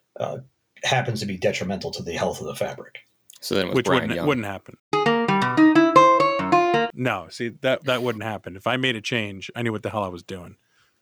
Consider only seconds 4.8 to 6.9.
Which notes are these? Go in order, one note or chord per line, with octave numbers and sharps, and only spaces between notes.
G#4
A#3
G3
B2
D#4
E4
C5
C#5
F#2
F4
A#3